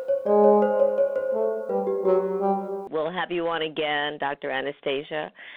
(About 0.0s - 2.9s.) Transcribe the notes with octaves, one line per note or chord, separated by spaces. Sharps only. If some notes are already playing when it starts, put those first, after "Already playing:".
Already playing: C5
C#5
G#3 D5
C#5
C5
C#5
C#5
C5
A3
G3 B4
G4
F#3 G4
G3